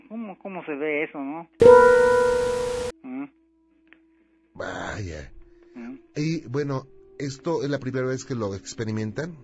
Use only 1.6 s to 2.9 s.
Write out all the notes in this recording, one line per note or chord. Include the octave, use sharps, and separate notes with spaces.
A#4 B4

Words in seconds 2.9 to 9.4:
Mm, Vaya. mm. Y bueno, ¿esto es la primera vez que lo experimentan?